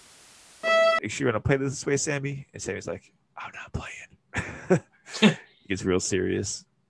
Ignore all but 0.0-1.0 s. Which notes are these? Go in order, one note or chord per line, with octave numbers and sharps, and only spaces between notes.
E5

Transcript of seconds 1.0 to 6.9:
You sure you want to play this way, Sammy?" And Sammy's like, "I'm not playing." he gets real serious.